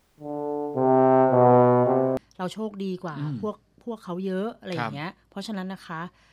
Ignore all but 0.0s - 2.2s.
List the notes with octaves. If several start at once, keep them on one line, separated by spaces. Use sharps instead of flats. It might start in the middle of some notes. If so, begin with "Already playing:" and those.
D3
C3
B2
C3